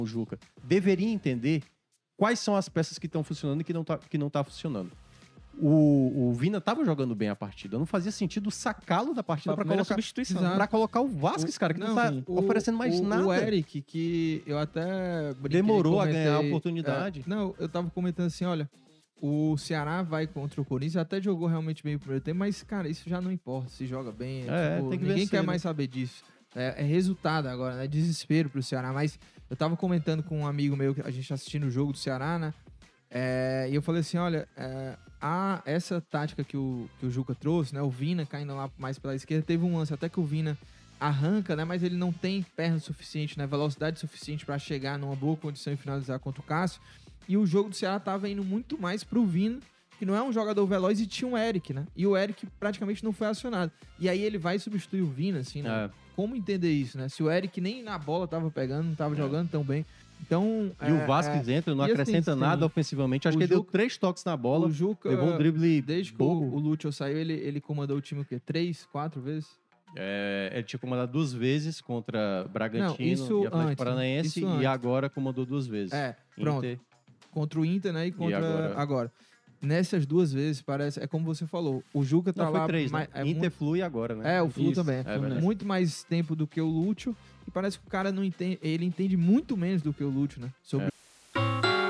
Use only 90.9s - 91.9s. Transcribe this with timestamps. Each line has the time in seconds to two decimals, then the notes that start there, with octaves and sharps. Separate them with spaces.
91.35 A2 C4 C#5
91.63 G3 F#4 G#4 F5 F6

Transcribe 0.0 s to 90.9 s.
o Juca, deveria entender quais são as peças que estão funcionando e que não tá, que não tá funcionando. O, o Vina tava jogando bem a partida. Não fazia sentido sacá-lo da partida a para colocar, substituição. Exato. pra colocar o Vasquez, cara, que não, tá sim. oferecendo mais o, nada. O Eric, que eu até brinquei, Demorou a comentei, ganhar a oportunidade. é, não, eu tava comentando assim, olha, o Ceará vai contra o Corinthians, até jogou realmente bem o primeiro tempo, mas, cara, isso já não importa, se joga bem. É, tipo, ninguém vencer, quer né? mais saber disso. É, é resultado agora, né? Desespero pro Ceará. Mas eu tava comentando com um amigo meu, que a gente tá assistindo o jogo do Ceará, né? É, e eu falei assim: olha, é, a, essa tática que o, que o Juca trouxe, né? O Vina caindo lá mais pela esquerda, teve um lance até que o Vina arranca, né? Mas ele não tem perna suficiente, né? Velocidade suficiente pra chegar numa boa condição e finalizar contra o Cássio. E o jogo do Ceará tava indo muito mais pro Vina, que não é um jogador veloz, e tinha um Eric, né? E o Eric praticamente não foi acionado. E aí ele vai substituir o Vina, assim, né? É. Como entender isso, né? Se o Eric nem na bola tava pegando, não tava jogando tão bem. Então. E o Vasquez entra, não e assim, acrescenta sim. nada ofensivamente. Acho que ele deu três toques na bola, o Juca, levou um drible desde que bobo. o, o Lúcio saiu, ele, ele comandou o time o quê? Três, quatro vezes? É, ele tinha comandado duas vezes contra Bragantino Não, isso e Atlético antes? Paranaense e antes. agora comandou duas vezes. É, pronto. Inter, Contra o Inter, né? E contra. agora? agora. Nessas duas vezes, parece. É como você falou. O Juca tá Não, lá. três, né? mais- é Inter muito- flui agora, né? É, o Flu Isso, também. é muito mais tempo do que o Lúcio. E parece que o cara não entende. Ele entende muito menos do que o Lúcio, né? Sobre É.